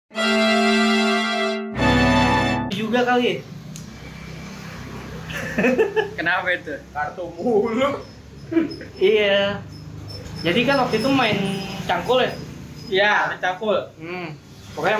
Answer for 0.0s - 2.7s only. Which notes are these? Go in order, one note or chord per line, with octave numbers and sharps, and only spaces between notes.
A3 G4 E5 F5
C2 G#2 E3 B3 C#4 A5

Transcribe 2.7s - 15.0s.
juga kali ya? Kenapa itu? kartu mulu. Iya. Jadi kan waktu itu main cangkul ya? Ya, mencakul. Hmm. Pokoknya